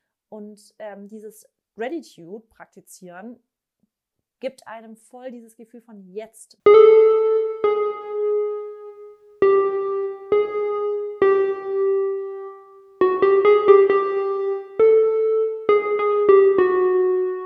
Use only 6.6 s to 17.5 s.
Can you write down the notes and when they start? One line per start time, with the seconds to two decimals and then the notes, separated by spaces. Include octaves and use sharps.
6.66 G#4
6.74 A4
7.64 G#4
9.42 G4
10.32 G#4
11.22 G4
13.01 F#4
13.22 G4
13.45 G#4
13.68 G4
13.90 G4
14.80 A4
15.69 G#4
15.99 G#4
16.29 G4
16.58 F#4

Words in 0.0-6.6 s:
Und ähm, dieses Gratitude praktizieren gibt einem voll dieses Gefühl von jetzt.